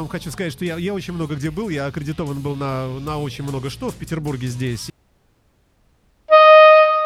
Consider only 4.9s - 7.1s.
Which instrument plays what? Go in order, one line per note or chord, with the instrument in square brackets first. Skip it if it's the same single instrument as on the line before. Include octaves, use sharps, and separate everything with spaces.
[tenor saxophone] D#5